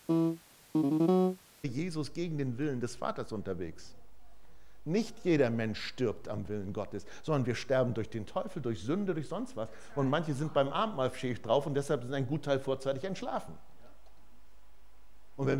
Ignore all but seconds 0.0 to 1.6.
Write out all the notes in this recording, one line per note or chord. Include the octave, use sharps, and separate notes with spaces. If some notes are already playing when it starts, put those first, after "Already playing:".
E3
D#3
C#3
D#3
E3
F#3